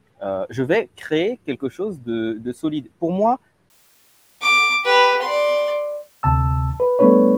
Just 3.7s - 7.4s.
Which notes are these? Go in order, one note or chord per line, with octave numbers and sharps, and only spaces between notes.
D6
G4 B4
D5 C6
D2 C3 A5 E6
B4
G3 A3 B3 D4 B4 C#5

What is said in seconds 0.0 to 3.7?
je vais créer quelque chose de, de solide. Pour moi,